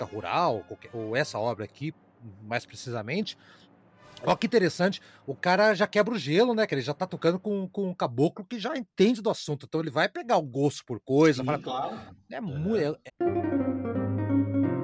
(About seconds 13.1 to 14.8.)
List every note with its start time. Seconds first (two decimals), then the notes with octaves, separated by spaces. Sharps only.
13.21 F4
13.26 G2 G3 G4
13.35 F4
13.44 D#4
13.52 C#4
13.60 C4
13.85 A#3
13.95 G#2 G3 C4
14.18 D#4
14.29 C#4
14.54 C#4
14.63 C3 F3 D#4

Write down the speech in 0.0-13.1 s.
rural, ou essa obra aqui, mais precisamente, Olha que interessante, o cara já quebra o gelo, né? Que ele já tá tocando com, com um caboclo que já entende do assunto, então ele vai pegar o gosto por coisa. Sim, fala, claro. É, é.